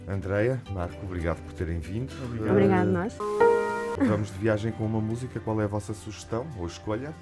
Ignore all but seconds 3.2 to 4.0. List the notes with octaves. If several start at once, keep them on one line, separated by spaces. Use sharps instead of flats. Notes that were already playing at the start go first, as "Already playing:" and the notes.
Already playing: G#3
A#4